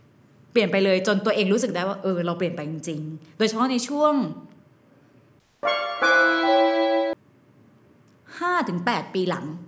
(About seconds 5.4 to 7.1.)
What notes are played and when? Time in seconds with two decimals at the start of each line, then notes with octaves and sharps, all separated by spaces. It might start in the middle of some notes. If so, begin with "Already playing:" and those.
5.63 D5 F5 C#6
6.02 E4 C5 G#5 D6 E6 F#6
6.43 C#5 G5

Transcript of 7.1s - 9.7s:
ห้าถึงแปดปีหลัง